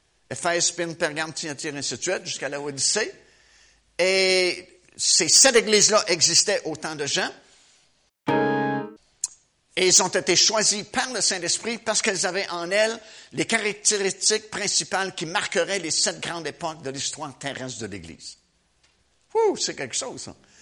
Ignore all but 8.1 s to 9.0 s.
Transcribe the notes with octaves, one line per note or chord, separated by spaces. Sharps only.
C#3 G#3 A3 D#4 A#4 G#5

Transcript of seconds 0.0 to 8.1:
Éphèse, Spin, Pergame, Thyatire, ainsi de suite, jusqu'à la Odyssée. Et ces sept églises-là existaient au temps de Jean.